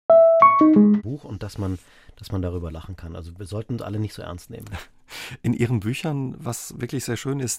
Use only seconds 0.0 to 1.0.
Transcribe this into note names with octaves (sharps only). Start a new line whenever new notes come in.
E5
C#6
D#4
G#3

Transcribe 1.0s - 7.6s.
Buch und dass man, dass man darüber lachen kann. Also wir sollten uns alle nicht so ernst nehmen. In Ihren Büchern, was wirklich sehr schön ist,